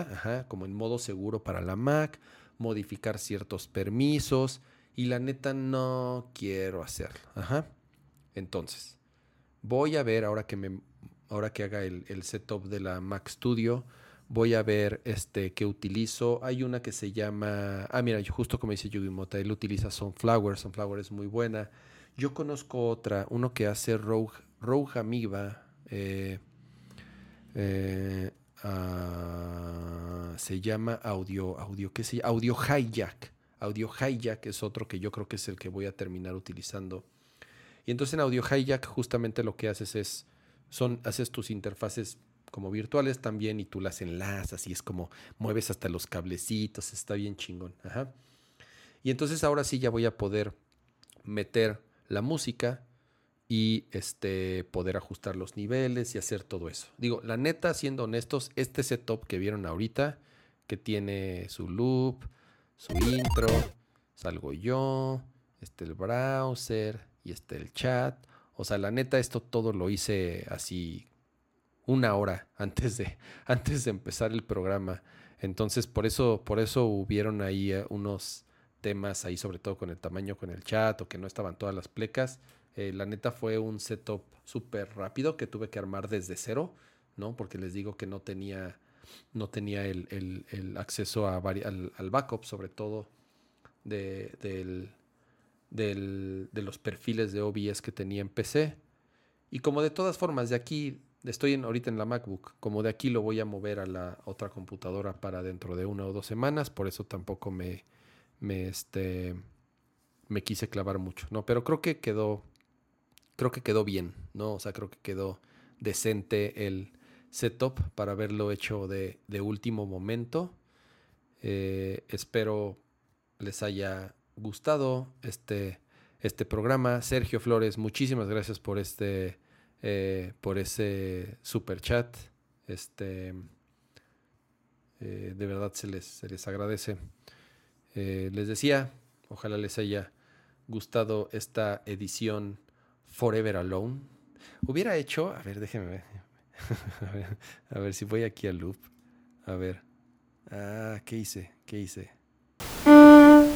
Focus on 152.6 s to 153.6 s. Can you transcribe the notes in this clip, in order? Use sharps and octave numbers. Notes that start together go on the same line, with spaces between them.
D4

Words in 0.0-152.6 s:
ajá, como en modo seguro para la Mac, modificar ciertos permisos y la neta no quiero hacerlo, ajá. Entonces, voy a ver ahora que me, ahora que haga el, el setup de la Mac Studio, voy a ver este que utilizo. Hay una que se llama, ah, mira, justo como dice Yugi Mota, él utiliza Sunflower, Sunflower es muy buena. Yo conozco otra, uno que hace Rogue, Rogue Amiba, eh, eh, ah, se llama Audio, Audio, ¿qué se llama? Audio Hijack. Audio Hijack es otro que yo creo que es el que voy a terminar utilizando. Y entonces en Audio Hijack justamente lo que haces es, son, haces tus interfaces como virtuales también y tú las enlazas y es como mueves hasta los cablecitos, está bien chingón. Ajá. Y entonces ahora sí ya voy a poder meter la música y este poder ajustar los niveles y hacer todo eso. Digo, la neta, siendo honestos, este setup que vieron ahorita, que tiene su loop, su intro, salgo yo, este el browser, y está el chat. O sea, la neta, esto todo lo hice así una hora antes de, antes de empezar el programa. Entonces, por eso, por eso hubieron ahí eh, unos temas ahí, sobre todo con el tamaño, con el chat, o que no estaban todas las plecas. Eh, la neta fue un setup súper rápido que tuve que armar desde cero, ¿no? Porque les digo que no tenía, no tenía el, acceso al, backup, sobre todo de, del, de los perfiles de OBS que tenía en PC. Y como de todas formas, de aquí, estoy en, ahorita en la MacBook, como de aquí lo voy a mover a la otra computadora para dentro de una o dos semanas, por eso tampoco me, me, este, me quise clavar mucho, ¿no? Pero creo que quedó, creo que quedó bien, ¿no? O sea, creo que quedó decente el setup para haberlo hecho de, de último momento. Eh, espero les haya gustado este, este programa. Sergio Flores, muchísimas gracias por este, eh, por ese super chat. Este, eh, de verdad se les, se les agradece. Eh, les decía, ojalá les haya gustado esta edición Forever Alone. Hubiera hecho, a ver, déjenme ver. a, ver a ver si voy aquí al loop. A ver. Ah, ¿qué hice? ¿Qué hice?